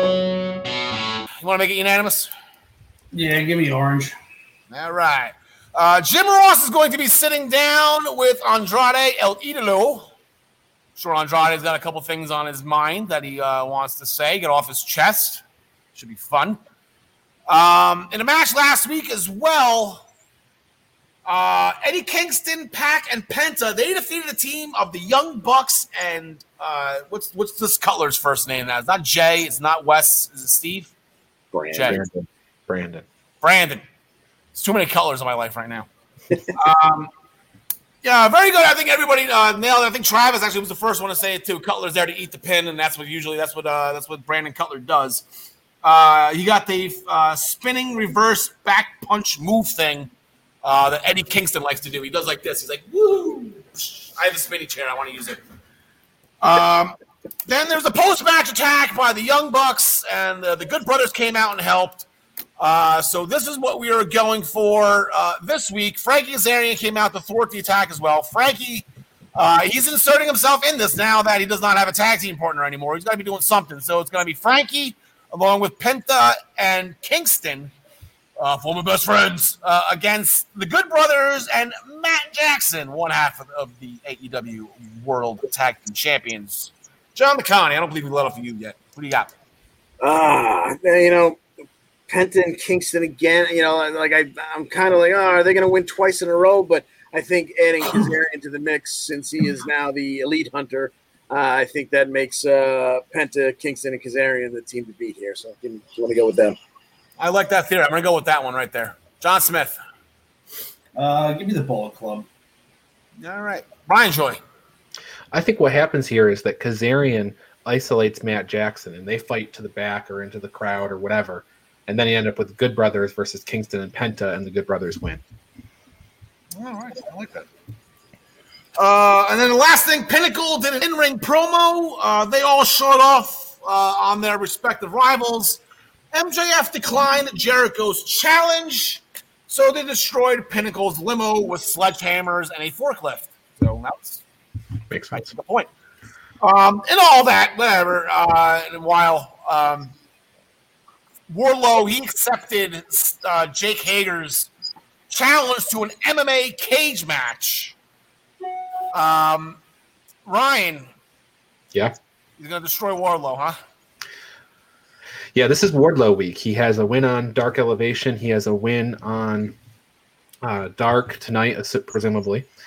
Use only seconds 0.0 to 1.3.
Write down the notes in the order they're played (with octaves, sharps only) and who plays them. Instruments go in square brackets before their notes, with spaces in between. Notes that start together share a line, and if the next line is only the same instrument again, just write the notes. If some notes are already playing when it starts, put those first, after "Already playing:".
Already playing: [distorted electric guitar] F#3 [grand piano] C#5
[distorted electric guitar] B2
A2